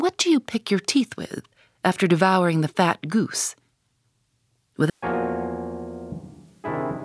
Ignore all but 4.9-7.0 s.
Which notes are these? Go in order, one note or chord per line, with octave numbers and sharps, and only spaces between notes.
E2 F3 A#3 F#4 C#5 G#5
C3 D#3 D4 E4 G#4